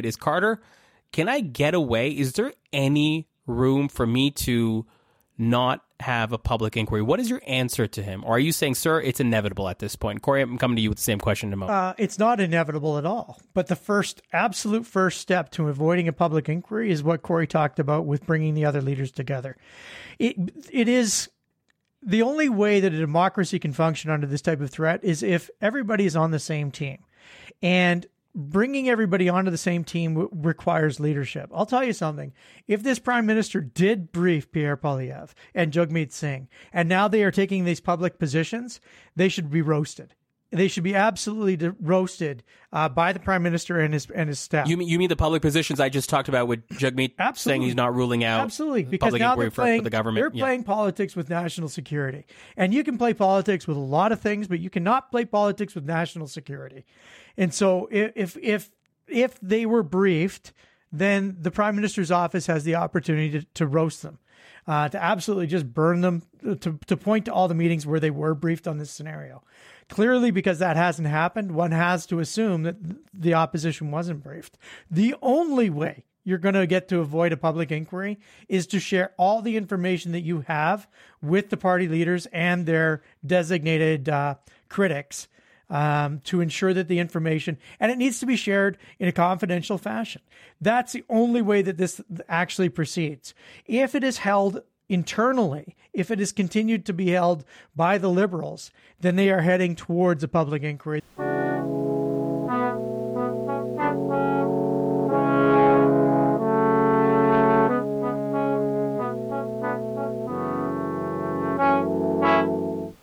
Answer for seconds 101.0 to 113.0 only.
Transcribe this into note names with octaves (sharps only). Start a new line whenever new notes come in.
C#3 E3 G#3 D4 F#4
B2 A3 B3
B3
C#4
C#3 F#3 A3 B3 D4
C#4
C#3 E3 G#3 C#4
C#3 F#3 A3
C#3 G#3 B3
B3
C#4
B2 A3 B3
C#4
B3 D4
C#4
F#2 C#3 E3 A3 B3
F#2 E3 A3 C#4
C#4 E4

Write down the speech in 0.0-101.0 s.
is Carter, can I get away? Is there any room for me to not have a public inquiry. What is your answer to him? Or are you saying, sir, it's inevitable at this point? Corey, I'm coming to you with the same question in a moment. Uh, it's not inevitable at all. But the first, absolute first step to avoiding a public inquiry is what Corey talked about with bringing the other leaders together. It, it is the only way that a democracy can function under this type of threat is if everybody is on the same team. And bringing everybody onto the same team w- requires leadership. I'll tell you something. If this prime minister did brief Pierre Poilievre and Jagmeet Singh, and now they are taking these public positions, they should be roasted. They should be absolutely roasted uh, by the prime minister and his and his staff. You mean you mean the public positions I just talked about with Jagmeet Absolutely. saying he's not ruling out Absolutely, because public now they're for, playing, for the government? They're Yeah. playing politics with national security, and you can play politics with a lot of things, but you cannot play politics with national security. And so, i- if if if they were briefed, then the prime minister's office has the opportunity to, to roast them, uh, to absolutely just burn them, to to point to all the meetings where they were briefed on this scenario. Clearly, because that hasn't happened, one has to assume that the opposition wasn't briefed. The only way you're going to get to avoid a public inquiry is to share all the information that you have with the party leaders and their designated uh, critics um, to ensure that the information and it needs to be shared in a confidential fashion. That's the only way that this actually proceeds. If it is held internally, if it is continued to be held by the liberals, then they are heading towards a public inquiry.